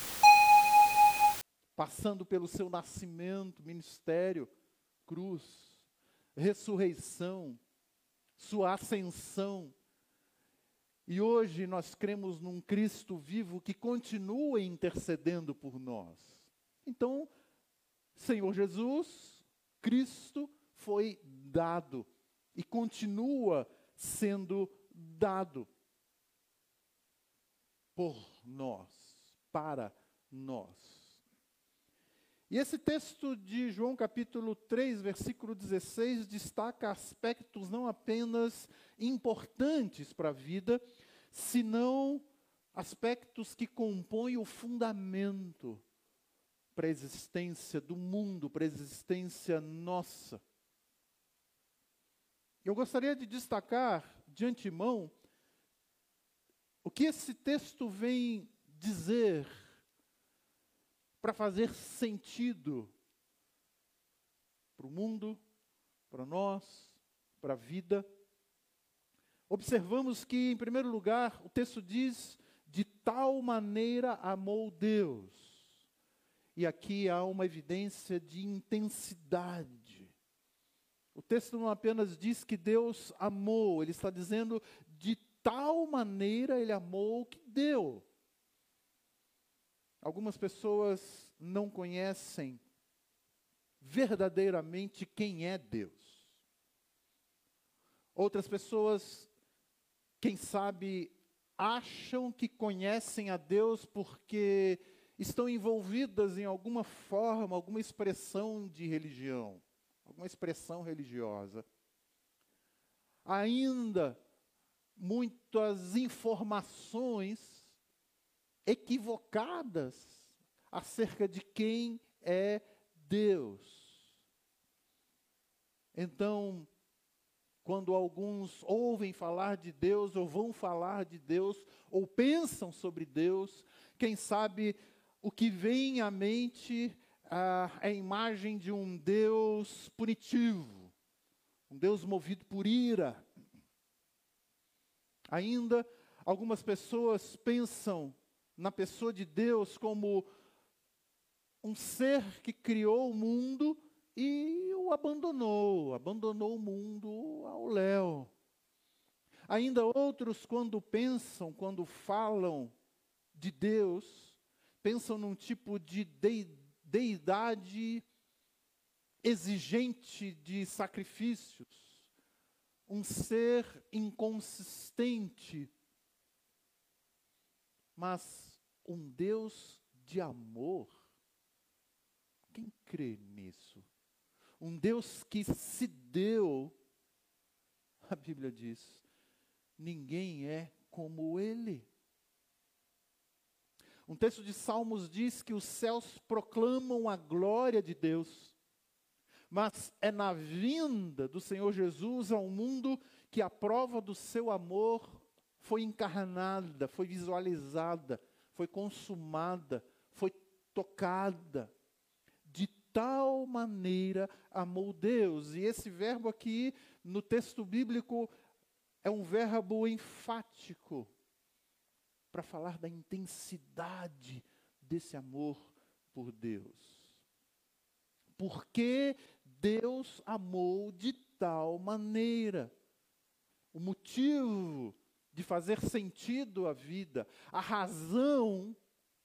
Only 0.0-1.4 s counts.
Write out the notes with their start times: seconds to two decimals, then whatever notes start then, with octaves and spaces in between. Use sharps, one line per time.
0.23 G#5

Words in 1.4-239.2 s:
passando pelo seu nascimento, ministério, cruz, ressurreição, sua ascensão, e hoje nós cremos num Cristo vivo que continua intercedendo por nós. Então, Senhor Jesus, Cristo foi dado e continua sendo dado por nós, para nós. E esse texto de João capítulo 3, versículo 16, destaca aspectos não apenas importantes para a vida, senão aspectos que compõem o fundamento para a existência do mundo, para a existência nossa. Eu gostaria de destacar de antemão o que esse texto vem dizer para fazer sentido para o mundo, para nós, para a vida. Observamos que, em primeiro lugar, o texto diz: de tal maneira amou Deus. E aqui há uma evidência de intensidade. O texto não apenas diz que Deus amou, ele está dizendo de tal maneira ele amou que deu. Algumas pessoas não conhecem verdadeiramente quem é Deus. Outras pessoas, quem sabe, acham que conhecem a Deus porque estão envolvidas em alguma forma, alguma expressão de religião. alguma expressão religiosa. Ainda muitas informações equivocadas acerca de quem é Deus. Então, quando alguns ouvem falar de Deus, ou vão falar de Deus, ou pensam sobre Deus, quem sabe o que vem à mente ah, é a imagem de um Deus punitivo, um Deus movido por ira. Ainda, algumas pessoas pensam na pessoa de Deus como um ser que criou o mundo e o abandonou, abandonou o mundo ao léu. Ainda outros, quando pensam, quando falam de Deus, pensam num tipo de deidade exigente de sacrifícios, um ser inconsistente, mas um Deus de amor. Quem crê nisso? um Deus que se deu, a Bíblia diz, ninguém é como Ele. Um texto de Salmos diz que os céus proclamam a glória de Deus, mas é na vinda do Senhor Jesus ao mundo que a prova do seu amor foi encarnada, foi visualizada, foi consumada, foi tocada tal maneira amou Deus. E esse verbo aqui no texto bíblico é um verbo enfático para falar da intensidade desse amor por Deus. Porque Deus amou de tal maneira. O motivo de fazer sentido a vida, a razão